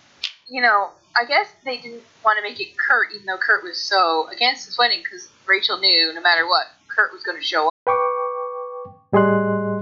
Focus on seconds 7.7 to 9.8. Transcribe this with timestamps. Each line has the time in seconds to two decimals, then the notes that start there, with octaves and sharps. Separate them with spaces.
7.87 B4 G5 C#6 D6
9.13 A2 G3 G#4 D#5 C6 F#6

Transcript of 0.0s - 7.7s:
you know, I guess they didn't want to make it Kurt, even though Kurt was so against this wedding, because Rachel knew no matter what, Kurt was going to show